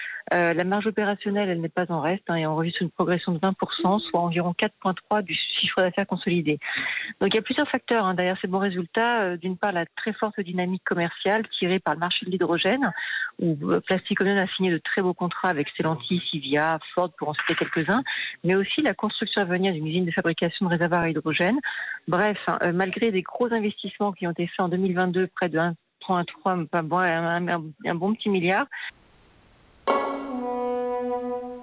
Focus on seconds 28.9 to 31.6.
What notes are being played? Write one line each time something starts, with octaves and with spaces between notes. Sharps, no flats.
C#4 C#5
B3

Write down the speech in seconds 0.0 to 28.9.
La marge opérationnelle, elle n'est pas en reste hein, et on enregistre une progression de 20%, soit environ 4,3 du chiffre d'affaires consolidé. Donc il y a plusieurs facteurs hein, derrière ces bons résultats. D'une part, la très forte dynamique commerciale tirée par le marché de l'hydrogène, où euh, Plasticonion a signé de très beaux contrats avec Stellantis, Ivia, Ford, pour en citer quelques-uns, mais aussi la construction à venir d'une usine de fabrication de réservoirs à hydrogène. Bref, hein, euh, malgré des gros investissements qui ont été faits en 2022, près de 1,3, un, un, un, bon petit milliard,